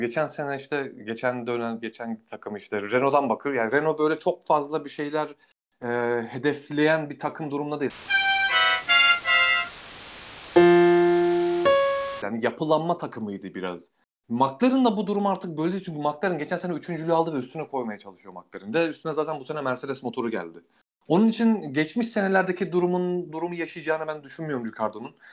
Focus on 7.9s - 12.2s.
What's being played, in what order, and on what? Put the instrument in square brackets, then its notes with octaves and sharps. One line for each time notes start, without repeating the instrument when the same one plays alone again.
[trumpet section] G5
F4 F#4 B4 C5 E5 F#5
C#4 F5
C5 E5 F5
[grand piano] F3
C#5